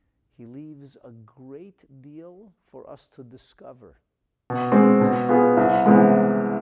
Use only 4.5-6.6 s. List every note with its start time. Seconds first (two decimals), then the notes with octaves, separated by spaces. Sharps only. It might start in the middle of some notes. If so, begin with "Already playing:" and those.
Already playing: B2
4.72 G#3 C4
5.00 B2
5.29 B3 F4 G#4
5.57 C2
5.86 C3 E3 G#3 B3